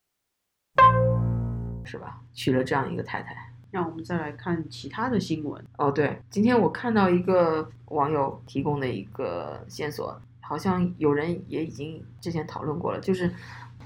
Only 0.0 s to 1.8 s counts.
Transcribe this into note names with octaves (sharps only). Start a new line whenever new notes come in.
A#1 C5